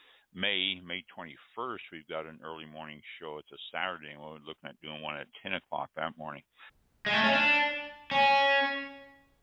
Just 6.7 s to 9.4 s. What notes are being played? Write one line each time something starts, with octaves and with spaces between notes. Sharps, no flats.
G#3
A3
C#4
D4
C#4